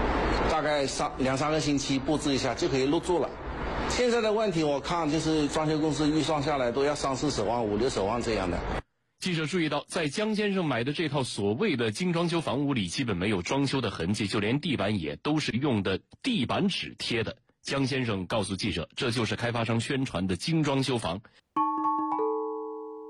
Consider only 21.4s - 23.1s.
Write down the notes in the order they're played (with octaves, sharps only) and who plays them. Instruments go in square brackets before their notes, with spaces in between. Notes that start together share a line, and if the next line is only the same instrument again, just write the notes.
[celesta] D#4 A5 C#6
D#4
A5 C#6
D#4
G#5 B5
A4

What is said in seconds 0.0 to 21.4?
大概三两三个星期布置一下就可以入住了。现在的问题我看就是装修公司预算下来都要三四十万、五六十万这样的。记者注意到，在江先生买的这套所谓的精装修房屋里，基本没有装修的痕迹，就连地板也都是用的地板纸贴的。江先生告诉记者，这就是开发商宣传的精装修房。